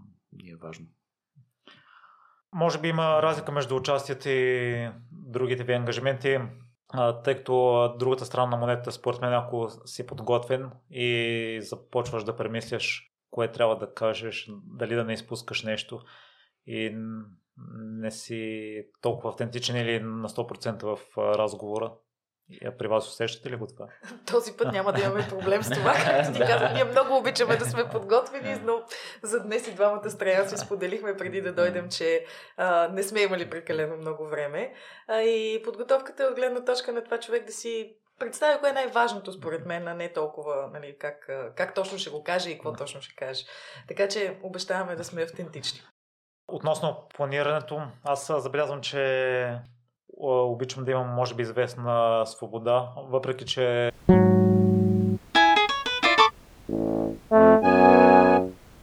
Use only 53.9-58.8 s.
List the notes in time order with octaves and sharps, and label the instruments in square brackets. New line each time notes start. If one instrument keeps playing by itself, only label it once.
[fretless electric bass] G#2 F#3
[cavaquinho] E4 G#5
G#4
C#5
B4
E4 F4 D5
A4 B5 C#6 D6
[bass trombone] A1
[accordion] F2 [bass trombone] A3
[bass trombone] F#2 [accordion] B3 G#5